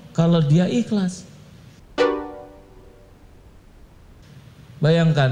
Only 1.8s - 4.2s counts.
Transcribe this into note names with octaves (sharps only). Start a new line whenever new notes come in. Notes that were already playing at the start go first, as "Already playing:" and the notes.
D4 F#4 G4 A#4 B4 D5